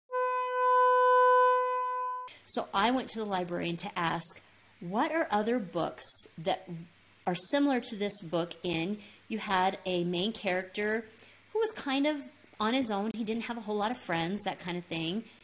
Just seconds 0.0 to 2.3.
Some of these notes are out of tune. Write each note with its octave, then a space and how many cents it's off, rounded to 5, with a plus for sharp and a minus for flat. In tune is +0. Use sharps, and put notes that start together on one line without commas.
B4 +30